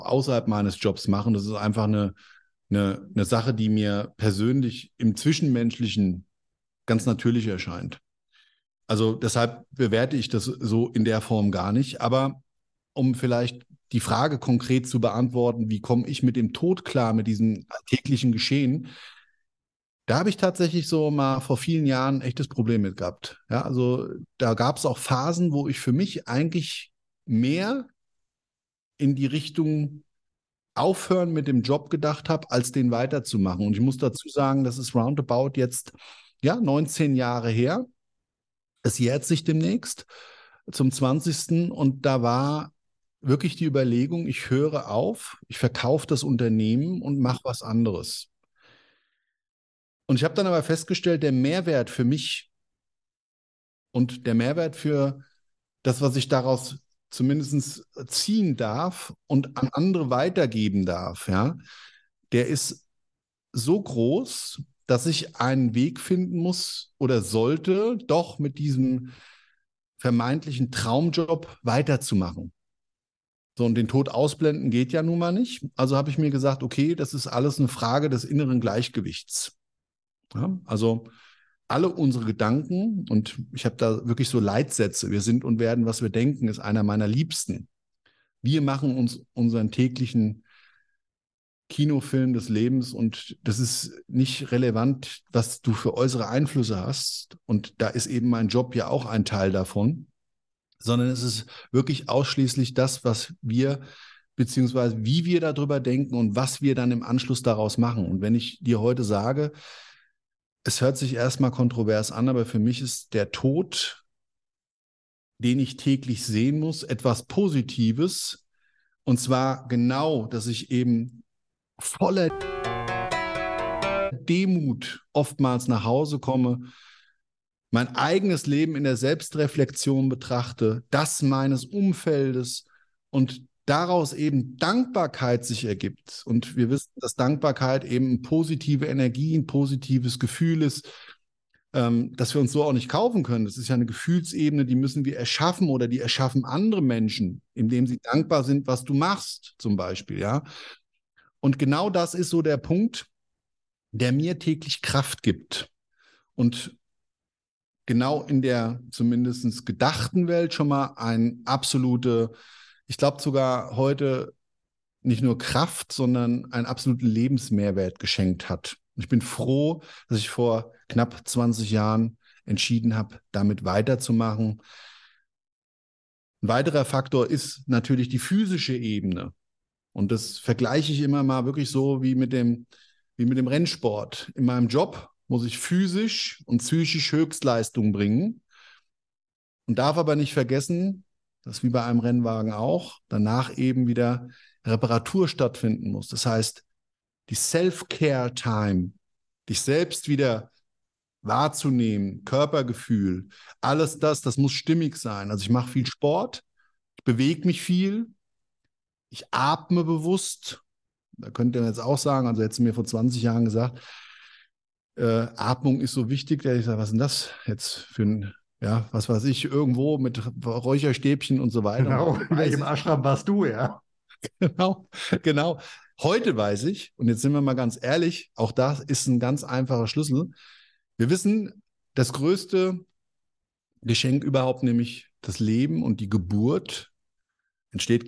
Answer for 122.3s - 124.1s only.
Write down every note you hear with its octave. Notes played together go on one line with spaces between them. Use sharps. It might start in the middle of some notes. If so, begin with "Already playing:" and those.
Already playing: G4
F#3
A#2
F#3
F#3 E4
F#3
A#2
G3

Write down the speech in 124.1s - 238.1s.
Demut oftmals nach Hause komme, mein eigenes Leben in der Selbstreflexion betrachte, das meines Umfeldes und daraus eben Dankbarkeit sich ergibt. Und wir wissen, dass Dankbarkeit eben positive Energie, ein positives Gefühl ist, ähm, dass wir uns so auch nicht kaufen können. Das ist ja eine Gefühlsebene, die müssen wir erschaffen oder die erschaffen andere Menschen, indem sie dankbar sind, was du machst, zum Beispiel, ja. Und genau das ist so der Punkt, der mir täglich Kraft gibt und genau in der zumindest gedachten Welt schon mal ein absolute, ich glaube sogar heute nicht nur Kraft, sondern einen absoluten Lebensmehrwert geschenkt hat. Ich bin froh, dass ich vor knapp 20 Jahren entschieden habe, damit weiterzumachen. Ein weiterer Faktor ist natürlich die physische Ebene. Und das vergleiche ich immer mal wirklich so wie mit dem wie mit dem Rennsport. In meinem Job muss ich physisch und psychisch Höchstleistung bringen und darf aber nicht vergessen, das ist wie bei einem Rennwagen auch, danach eben wieder Reparatur stattfinden muss. Das heißt, die Self-Care-Time, dich selbst wieder wahrzunehmen, Körpergefühl, alles das, das muss stimmig sein. Also ich mache viel Sport, ich bewege mich viel, ich atme bewusst. Da könnt ihr jetzt auch sagen, also hättest du mir vor 20 Jahren gesagt, äh, Atmung ist so wichtig, da ich sage, was ist denn das jetzt für ein, ja, was weiß ich, irgendwo mit Räucherstäbchen und so weiter. Genau, in welchem Ashram warst du, ja? Genau, genau. Heute weiß ich, und jetzt sind wir mal ganz ehrlich, auch das ist ein ganz einfacher Schlüssel. Wir wissen, das größte Geschenk überhaupt, nämlich das Leben und die Geburt, entsteht